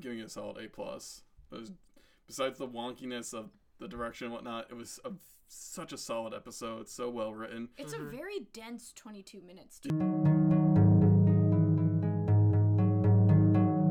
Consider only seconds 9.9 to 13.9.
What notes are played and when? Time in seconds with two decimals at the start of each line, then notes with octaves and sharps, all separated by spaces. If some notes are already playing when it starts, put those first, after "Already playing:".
Already playing: D#3
10.00 F#3
10.25 D#3
10.51 F#3
10.76 G#2
11.01 G#2
11.27 D#4
11.52 E3
11.77 E3
12.02 G#3
12.28 G#2
12.53 G#2
12.78 F#3
13.04 G#2
13.29 D#3
13.54 F#3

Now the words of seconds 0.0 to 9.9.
giving it a solid A plus. Besides the wonkiness of the direction and whatnot, it was a, such a solid episode. It's so well written. It's a mm-hmm. very dense 22 minutes, too.